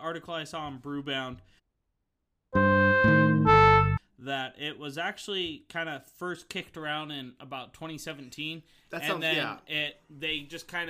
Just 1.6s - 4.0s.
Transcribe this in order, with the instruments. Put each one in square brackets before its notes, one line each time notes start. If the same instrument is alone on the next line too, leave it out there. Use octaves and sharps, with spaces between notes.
[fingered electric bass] G2 [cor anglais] C5
[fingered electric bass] A2 D#3
[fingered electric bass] G1 [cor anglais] A4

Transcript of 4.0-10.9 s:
that it was actually kind of first kicked around in about 2017, That and sounds- then yeah. it they just kind